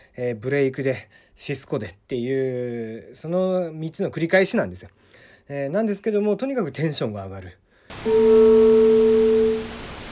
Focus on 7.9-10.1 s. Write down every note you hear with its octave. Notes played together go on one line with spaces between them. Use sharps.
A#3 A4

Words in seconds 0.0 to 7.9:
えー、ブレイクでシスコでっていうその3つの繰り返しなんですよ。えー、なんですけどもとにかくテンションが上がる。